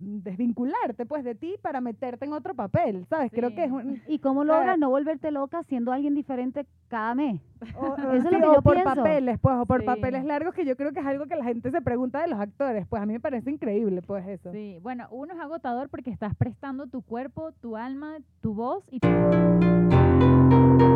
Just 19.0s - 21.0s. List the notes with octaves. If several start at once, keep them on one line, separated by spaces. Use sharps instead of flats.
A#1 A#2 F3 D4
E4
F4
F1 F2 C3 G4
B4
A#4
A#4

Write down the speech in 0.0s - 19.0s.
desvincularte pues de ti para meterte en otro papel, ¿sabes? Creo que es un... ¿Y cómo logras no volverte loca siendo alguien diferente cada mes? O, o Eso es lo que o yo por pienso. papeles, pues, o por Sí. papeles largos, que yo creo que es algo que la gente se pregunta de los actores, pues a mí me parece increíble, pues eso. Sí, bueno, uno es agotador porque estás prestando tu cuerpo, tu alma, tu voz y